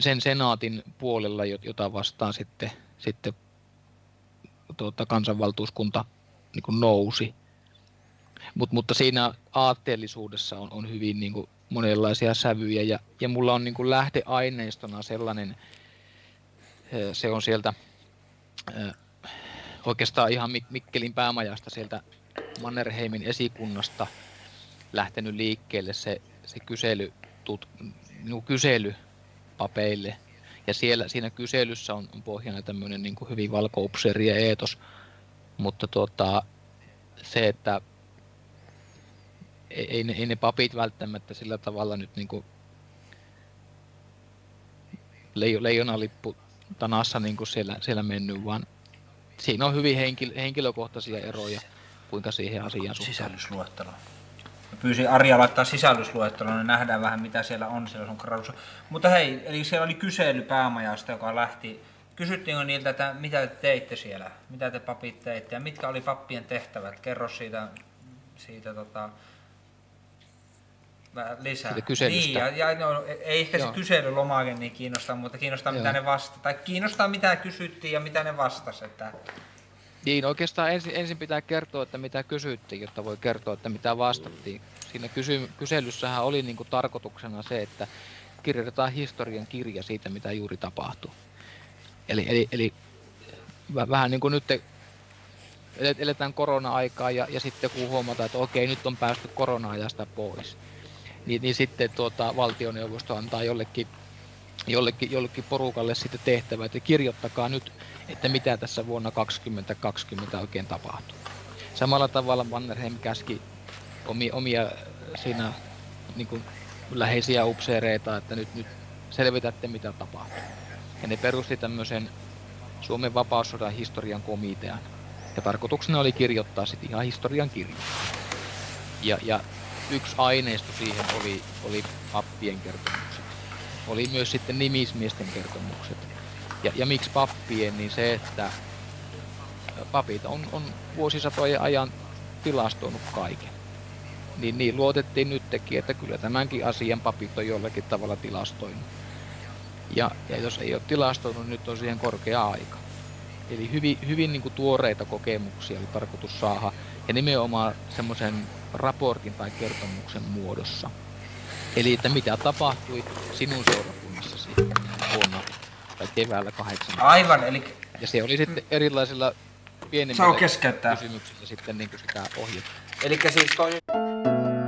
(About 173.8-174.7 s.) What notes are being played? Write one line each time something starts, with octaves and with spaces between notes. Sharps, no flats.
E5
A3 F5
B2 E5
E5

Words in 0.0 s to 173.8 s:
sen senaatin puolella, jota vastaan sitten, sitten tuota, kansanvaltuuskunta niin kuin nousi. Mut, mutta siinä aatteellisuudessa on, on hyvin niin kuin monenlaisia sävyjä ja, ja mulla on niin kuin lähdeaineistona sellainen, se on sieltä oikeastaan ihan Mikkelin päämajasta sieltä Mannerheimin esikunnasta lähtenyt liikkeelle se, se kysely, tut, niin kysely papeille. Ja siellä, siinä kyselyssä on, on pohjana tämmöinen niin hyvin valkoupseeri ja eetos. Mutta tuota, se, että ei, ei, ne, ei ne papit välttämättä sillä tavalla nyt niin kuin leijo, leijonalippu tanassa niin kuin siellä, siellä mennyt, vaan siinä on hyvin henkilö, henkilökohtaisia eroja, kuinka siihen asiaan suhtautuu. Sisällysluettelo. Mä pyysin Arja laittaa sisällysluettelon, niin nähdään vähän mitä siellä on siellä sun gradussa. Mutta hei, eli siellä oli kysely päämajasta, joka lähti. Kysyttiinkö niiltä, että mitä te teitte siellä? Mitä te papit teitte ja mitkä oli pappien tehtävät? Kerro siitä, siitä tota, lisää. Siitä kyselystä. Niin, ja, ja no, ei ehkä Joo. se kyselylomake niin kiinnostaa, mutta kiinnostaa Joo. mitä ne vasta tai kiinnostaa mitä kysyttiin ja mitä ne vastasi. Että... Niin, oikeastaan ensin, ensin pitää kertoa, että mitä kysyttiin, jotta voi kertoa, että mitä vastattiin. Siinä kysy, kyselyssähän oli niin kuin tarkoituksena se, että kirjoitetaan historian kirja siitä, mitä juuri tapahtuu. Eli, eli, eli vähän niin kuin nyt eletään korona-aikaa ja, ja sitten kun huomataan, että okei, nyt on päästy korona-ajasta pois, niin, niin sitten tuota, valtioneuvosto antaa jollekin, jollekin, jollekin porukalle sitten tehtävä, että kirjoittakaa nyt, että mitä tässä vuonna 2020 oikein tapahtuu. Samalla tavalla Mannerheim käski omia, omia siinä niin kuin läheisiä upseereita, että nyt, nyt selvitätte mitä tapahtuu. Ja ne perusti tämmöisen Suomen vapaussodan historian komitean. Ja tarkoituksena oli kirjoittaa sitten ihan historian kirja. Ja, ja yksi aineisto siihen oli, oli pappien kertomukset. Oli myös sitten nimismiesten kertomukset. Ja, ja miksi pappien, niin se, että papit on, on vuosisatojen ajan tilastoinut kaiken. Niin, niin luotettiin nytkin, että kyllä tämänkin asian papit on jollakin tavalla tilastoinut. Ja, ja jos ei ole tilastoinut, nyt on siihen korkea aika. Eli hyvin, hyvin niin kuin tuoreita kokemuksia oli tarkoitus saada. Ja nimenomaan semmoisen raportin tai kertomuksen muodossa. Eli että mitä tapahtui sinun seurakunnassasi vuonna tai keväällä 8. Aivan, eli... Ja se oli sitten erilaisilla pienemmillä kysymyksillä sitten niin kuin sitä ohjetta. Eli siis toisin